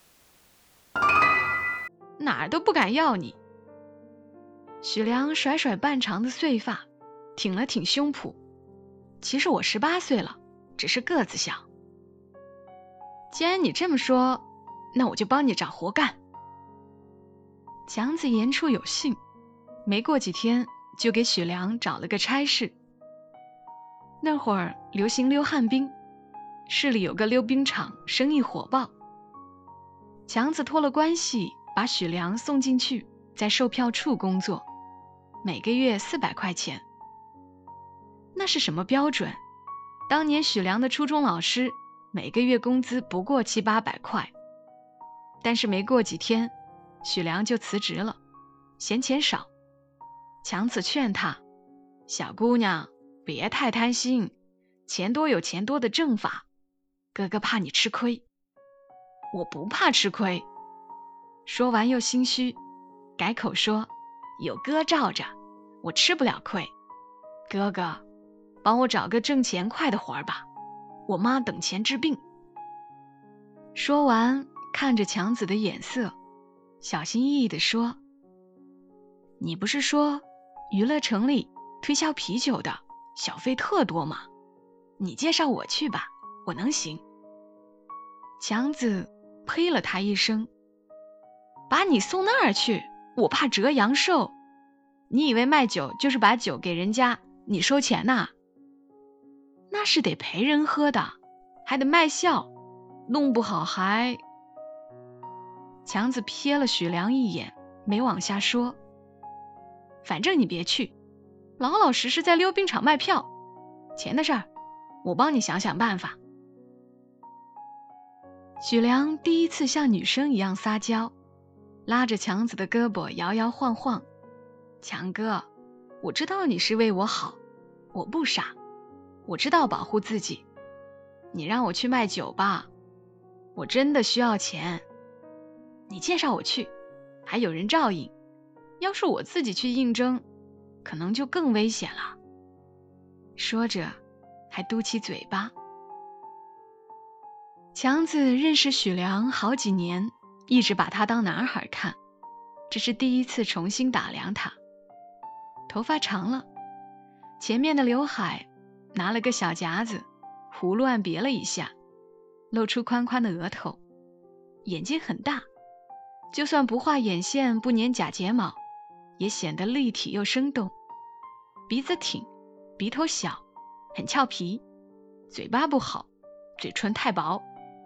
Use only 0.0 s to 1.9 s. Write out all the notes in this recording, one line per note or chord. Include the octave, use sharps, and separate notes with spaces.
F6
D6
D#7
D#6
B6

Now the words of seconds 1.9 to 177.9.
哪儿都不敢要你。许良甩甩半长的碎发，挺了挺胸脯。其实我十八岁了，只是个子小。既然你这么说，那我就帮你找活干。强子言出有信，没过几天就给许良找了个差事。那会儿流行溜旱冰，市里有个溜冰场，生意火爆。强子托了关系，把许良送进去，在售票处工作，每个月四百块钱。那是什么标准？当年许良的初中老师每个月工资不过七八百块。但是没过几天，许良就辞职了，嫌钱少。强子劝他：“小姑娘，别太贪心，钱多有钱多的挣法，哥哥怕你吃亏。”我不怕吃亏，说完又心虚，改口说：“有哥罩着，我吃不了亏。哥哥，帮我找个挣钱快的活儿吧，我妈等钱治病。”说完，看着强子的眼色，小心翼翼地说：“你不是说娱乐城里推销啤酒的小费特多吗？你介绍我去吧，我能行。”强子。呸了他一声，把你送那儿去，我怕折阳寿。你以为卖酒就是把酒给人家，你收钱呐？那是得陪人喝的，还得卖笑，弄不好还……强子瞥了许良一眼，没往下说。反正你别去，老老实实在溜冰场卖票，钱的事儿，我帮你想想办法。许良第一次像女生一样撒娇，拉着强子的胳膊摇摇晃晃。强哥，我知道你是为我好，我不傻，我知道保护自己。你让我去卖酒吧，我真的需要钱。你介绍我去，还有人照应。要是我自己去应征，可能就更危险了。说着，还嘟起嘴巴。强子认识许良好几年，一直把他当男孩看，这是第一次重新打量他。头发长了，前面的刘海拿了个小夹子，胡乱别了一下，露出宽宽的额头。眼睛很大，就算不画眼线、不粘假睫毛。也显得立体又生动，鼻子挺，鼻头小，很俏皮。嘴巴不好，嘴唇太薄。